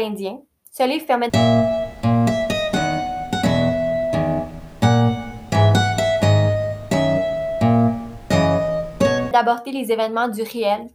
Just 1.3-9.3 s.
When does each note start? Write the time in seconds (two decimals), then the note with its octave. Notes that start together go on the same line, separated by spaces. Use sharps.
1.34 A#2 E5
2.03 A#2
2.27 E5
2.50 D#5
2.73 E2 D#3 F#5
3.33 F#5
3.43 E2 B2 E5
4.13 E2 D#3
4.82 A#2 F#5
5.52 G#2 E3 E5
5.75 F#5
5.98 E5
6.22 G#2 D#3 D#5
6.91 F#2 D#3 E5
7.61 A#2
8.30 F#2 C#3 E3 D#5
9.00 E2 B2 C#5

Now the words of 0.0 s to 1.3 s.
indien, ce livre permet